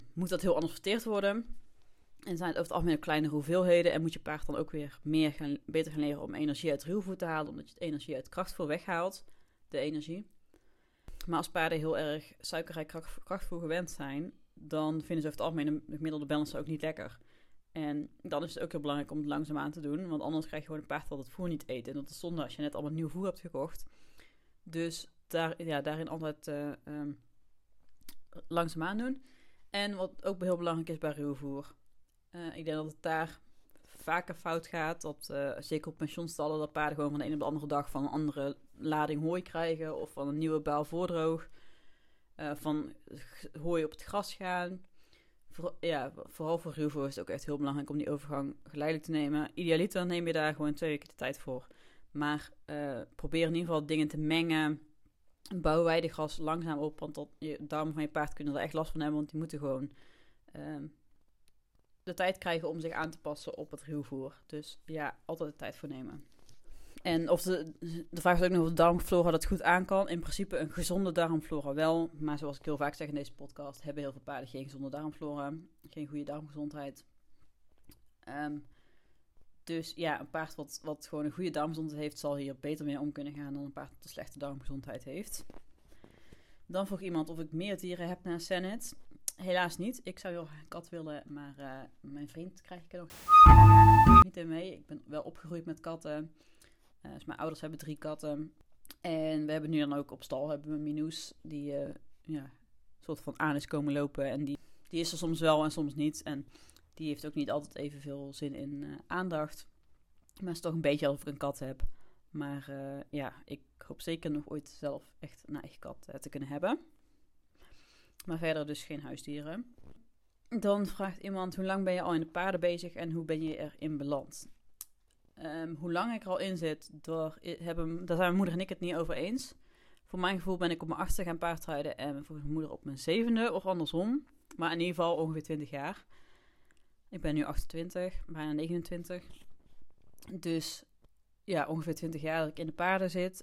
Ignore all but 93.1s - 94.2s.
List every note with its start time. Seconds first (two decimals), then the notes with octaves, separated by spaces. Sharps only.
93.30 D#6
93.46 G#1 E4 A5
94.06 D#2 D#6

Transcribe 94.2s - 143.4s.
niet in mee. Ik ben wel opgegroeid met katten. Uh, dus mijn ouders hebben drie katten. En we hebben nu dan ook op stal hebben we Minoes, die uh, ja, soort van aan is komen lopen. En die, die is er soms wel en soms niet. En die heeft ook niet altijd evenveel zin in aandacht. Maar het is toch een beetje alsof ik een kat heb. Maar ja, ik hoop zeker nog ooit zelf echt een eigen kat te kunnen hebben. Maar verder dus geen huisdieren. Dan vraagt iemand, hoe lang ben je al in de paarden bezig en hoe ben je erin beland? Um, hoe lang ik er al in zit, door, hebben, daar zijn mijn moeder en ik het niet over eens. Voor mijn gevoel ben ik op mijn achtste gaan paardrijden en voor mijn moeder op mijn zevende of andersom. Maar in ieder geval ongeveer 20 jaar. Ik ben nu 28, bijna 29. Dus ja, ongeveer 20 jaar dat ik in de paarden zit.